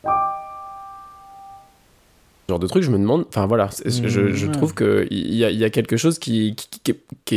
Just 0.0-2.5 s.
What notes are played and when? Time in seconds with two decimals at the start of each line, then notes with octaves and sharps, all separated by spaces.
0.04 D#5 G5 D6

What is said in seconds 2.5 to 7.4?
genre de trucs, je me demande, enfin voilà, Mmh, je, je ouais. trouve qu'il y a, il y a quelque chose qui, qui, qui- qui est, qui